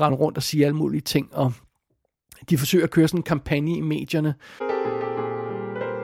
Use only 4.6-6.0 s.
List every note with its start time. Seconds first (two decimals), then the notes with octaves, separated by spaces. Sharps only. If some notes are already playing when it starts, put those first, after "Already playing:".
Already playing: C4 G#4 A#4
4.69 G4 A4
4.85 A#2 G#4
5.01 G4 A4
5.17 A#2 G#4
5.49 G3
5.75 B4
5.81 G3 A#4 C5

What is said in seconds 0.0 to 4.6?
rende rundt og sige alle mulige ting, og de forsøger at køre sådan en kampagne i medierne,